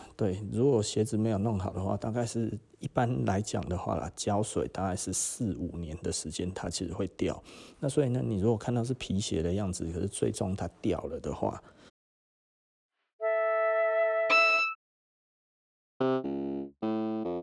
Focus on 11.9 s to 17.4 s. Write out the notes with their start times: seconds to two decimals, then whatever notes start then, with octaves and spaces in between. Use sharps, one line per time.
13.21 A4 E5
14.29 E6
16.00 C3
16.24 C#2
16.82 A2
17.24 F2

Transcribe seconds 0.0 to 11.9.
对，如果鞋子没有弄好的话，大概是一般来讲的话啦，胶水大概是四五年的时间，它其实会掉。那所以呢，你如果看到是皮鞋的样子，可是最终它掉了的话。